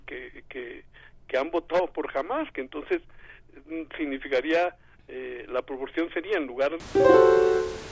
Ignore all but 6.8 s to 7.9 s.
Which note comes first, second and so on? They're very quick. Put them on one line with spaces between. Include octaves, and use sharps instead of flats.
G4 C#5 C5 F#4 A4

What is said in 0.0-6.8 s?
que, que, que, han votado por Hamas, que entonces mm, significaría, eh, la proporción sería en lugar